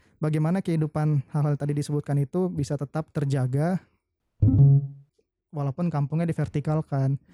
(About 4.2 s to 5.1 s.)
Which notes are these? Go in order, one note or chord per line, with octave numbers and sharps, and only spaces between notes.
G#2
C4
G#2
C#3